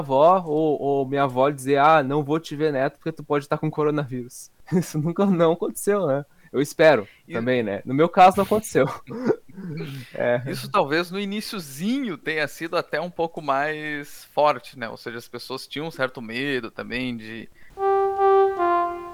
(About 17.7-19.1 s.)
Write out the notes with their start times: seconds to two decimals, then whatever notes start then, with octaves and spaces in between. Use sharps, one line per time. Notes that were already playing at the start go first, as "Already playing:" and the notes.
17.79 G4
18.18 G4
18.58 F4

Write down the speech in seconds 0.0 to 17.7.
avó ou, ou, minha avó dizer, ah, não vou te ver neto porque tu pode estar com coronavírus. Isso nunca não aconteceu, né? Eu espero e... também, né? No meu caso não aconteceu. é. Isso talvez no iníciozinho tenha sido até um pouco mais forte, né? Ou seja, as pessoas tinham um certo medo também de